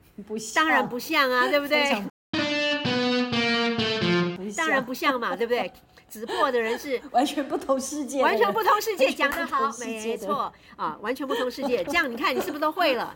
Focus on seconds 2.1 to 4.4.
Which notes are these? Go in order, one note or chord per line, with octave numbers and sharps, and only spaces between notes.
D#4
D4
B3
A#3
A3
F3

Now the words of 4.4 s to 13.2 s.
当然不像嘛，对不对？子破的人是完全不同世界，完全不同世界， 讲得好，没错啊，完全不同世界。这样你看，你是不是都会了？